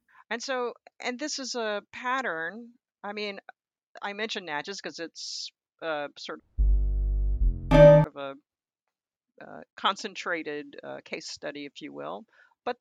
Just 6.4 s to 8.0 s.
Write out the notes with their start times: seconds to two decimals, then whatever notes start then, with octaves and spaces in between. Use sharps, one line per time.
6.58 G1
7.40 F1
7.71 D#3 D4 D#4 D5